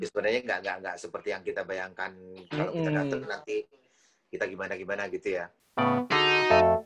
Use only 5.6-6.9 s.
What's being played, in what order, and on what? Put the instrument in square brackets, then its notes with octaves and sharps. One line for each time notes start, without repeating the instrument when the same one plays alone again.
[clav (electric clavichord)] A2 C#3 D5 [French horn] B3
[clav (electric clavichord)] D3 G#4 A4 [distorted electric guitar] D#4 [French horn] F#4
[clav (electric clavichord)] F2 A4 [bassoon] A3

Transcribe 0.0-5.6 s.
Ya, sebenarnya nggak nggak nggak seperti yang kita bayangkan kalau kita datang nanti kita gimana gimana gitu ya.